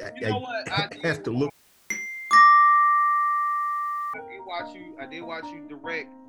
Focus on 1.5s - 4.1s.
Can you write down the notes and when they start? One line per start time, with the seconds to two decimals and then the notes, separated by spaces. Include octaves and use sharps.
1.90 C7
2.31 D6 A#6